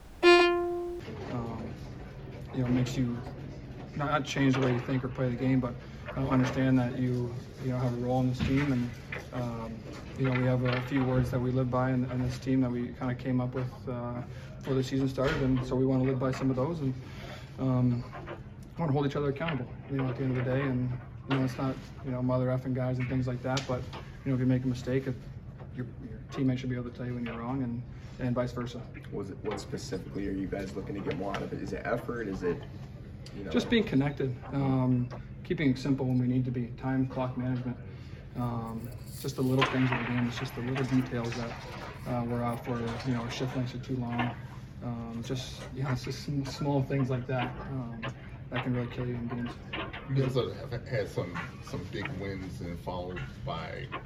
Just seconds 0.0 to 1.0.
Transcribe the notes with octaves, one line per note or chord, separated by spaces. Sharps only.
F4